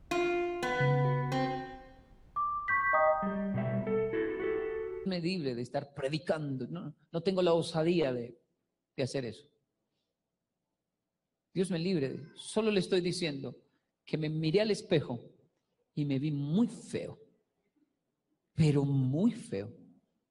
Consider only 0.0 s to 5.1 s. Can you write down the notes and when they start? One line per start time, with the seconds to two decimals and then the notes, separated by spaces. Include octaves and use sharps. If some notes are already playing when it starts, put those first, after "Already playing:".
0.11 F4
0.63 B3
0.80 C#3
1.05 F#4
1.32 C4
2.36 D6
2.68 C#6 G6 B6
2.93 D#5 G5 A#5 D#6
3.22 G3 G4
3.54 B2 G3 E5
3.87 A4
4.13 E4 F#4 A4
4.40 F#4 G4 A4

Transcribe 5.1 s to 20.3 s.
me libre de estar predicando. No, no tengo la osadía de, de hacer eso. Dios me libre. Solo le estoy diciendo que me miré al espejo y me vi muy feo. Pero muy feo.